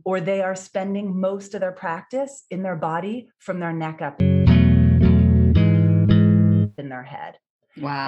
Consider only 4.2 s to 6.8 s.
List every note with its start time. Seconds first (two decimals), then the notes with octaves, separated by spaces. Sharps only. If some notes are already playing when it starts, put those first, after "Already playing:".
Already playing: F#2 C#3 F#3
4.46 E2 B2 F#3 A3
5.01 E2 B2 F#3 A3
5.55 G#2 E3 G#3
6.09 G#2 E3 G#3